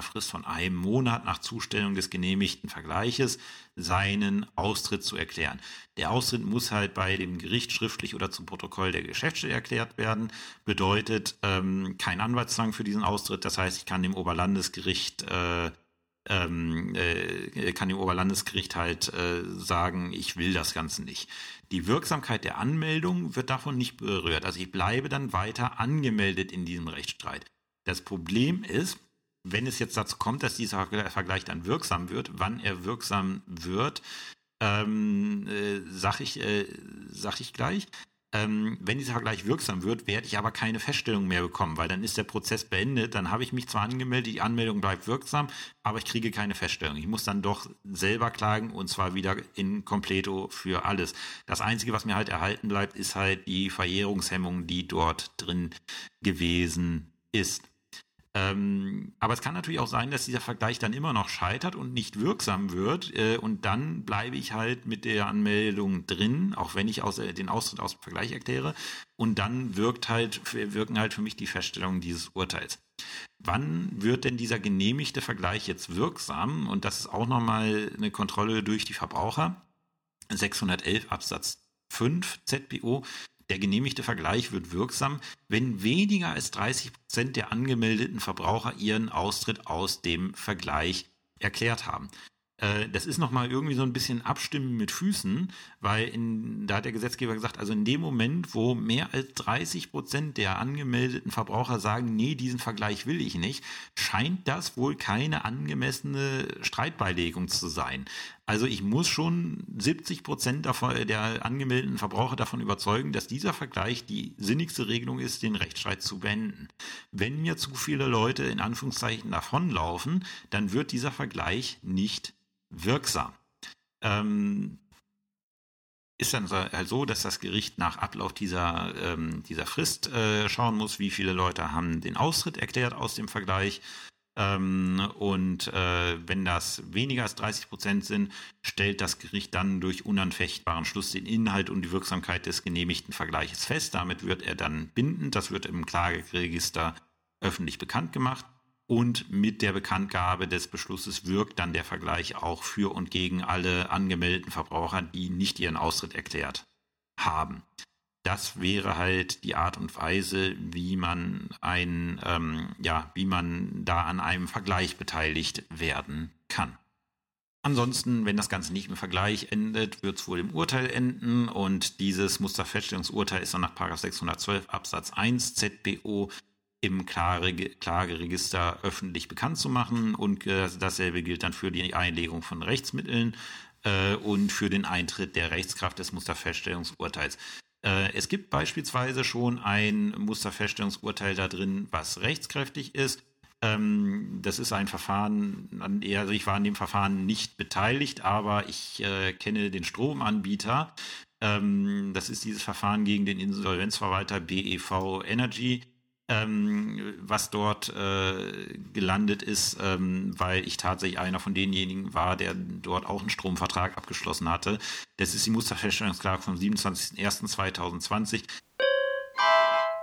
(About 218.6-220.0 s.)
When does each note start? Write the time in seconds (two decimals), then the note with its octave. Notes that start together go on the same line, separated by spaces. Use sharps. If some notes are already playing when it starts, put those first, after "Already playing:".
218.80 C5 C#5
219.38 E5 G#5 B5 C6 D6 G6